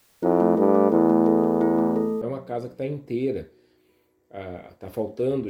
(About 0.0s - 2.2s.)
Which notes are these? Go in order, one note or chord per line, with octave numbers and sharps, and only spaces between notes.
F2 E4
A3
G2 A4
A3
E2 E4
A3
A4
A3
E4
A3
A4